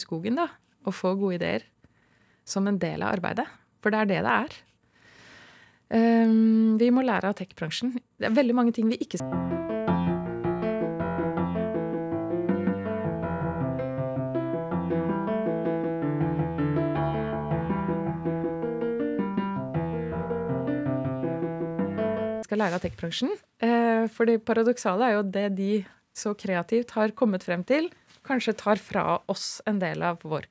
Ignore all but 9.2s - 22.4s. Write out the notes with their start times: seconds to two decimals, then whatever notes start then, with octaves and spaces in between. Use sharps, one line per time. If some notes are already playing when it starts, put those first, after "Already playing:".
Already playing: C3
9.32 F2
9.51 E4
9.69 A3
9.88 F2
10.07 A#1
10.26 A#2
10.44 A#1
10.62 A3
10.81 E3
11.00 F1
11.18 E3
11.37 F2
11.55 A3
11.74 E3
11.93 E3
12.12 A2
12.30 F3
12.49 G2
12.67 G2
12.85 A3
13.05 E2
13.23 F1
13.41 E2
13.60 C3
13.79 C4
13.98 C3
14.16 C3
14.35 E4
14.53 E3
14.71 F2
14.90 E3
15.09 G3
15.27 A3
15.46 E3
15.65 E3
15.83 E3
16.02 D3
16.21 E2
16.39 E2
16.58 D3
16.76 E4
16.95 D2
17.14 A3
17.32 D2
17.51 E2
17.70 G3
17.88 E3
18.06 E2
18.25 E3
18.44 E3
18.62 A#3
18.81 A#3
19.00 D4
19.19 G3
19.37 G3
19.56 C3
19.74 E2
19.93 A#3
20.12 F1
20.30 A#3
20.49 C3
20.67 D4
20.86 C3
21.04 C3
21.23 E3
21.42 E3
21.60 E3
21.79 G2
21.98 A3
22.17 A3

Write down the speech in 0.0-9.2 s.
skogen, da, og få gode ideer, som en del av arbeidet? For det er det det er. Um, vi må lære av tech-bransjen. Det er veldig mange ting vi ikke